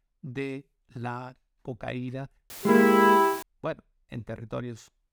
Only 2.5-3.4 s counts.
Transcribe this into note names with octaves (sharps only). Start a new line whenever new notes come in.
G#3 A#3 E4 G4